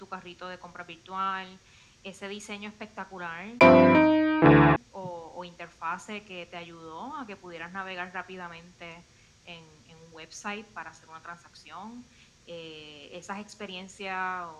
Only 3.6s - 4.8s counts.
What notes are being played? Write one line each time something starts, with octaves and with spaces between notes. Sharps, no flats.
G2 F3 C4 E5 B5 D7
D#4
D2 D3 E3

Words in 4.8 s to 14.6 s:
o, o interfase que te ayudó a que pudieras navegar rápidamente en, en un website para hacer una transacción. Eh, esas experiencias